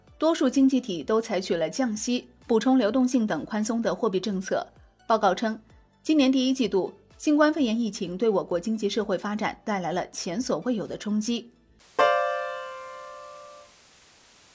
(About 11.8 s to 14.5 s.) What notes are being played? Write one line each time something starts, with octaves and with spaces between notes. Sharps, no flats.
C5 D5 F5